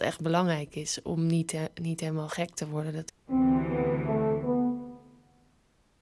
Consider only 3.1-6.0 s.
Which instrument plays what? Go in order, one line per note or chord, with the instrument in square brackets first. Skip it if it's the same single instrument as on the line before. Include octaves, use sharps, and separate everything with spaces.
[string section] D2 C3 E3 [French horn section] C4
[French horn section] B3
A3
B3